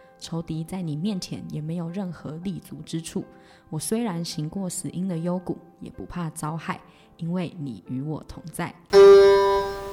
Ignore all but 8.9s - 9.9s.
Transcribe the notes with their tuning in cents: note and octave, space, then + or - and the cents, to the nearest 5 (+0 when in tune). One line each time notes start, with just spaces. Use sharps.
G3 +15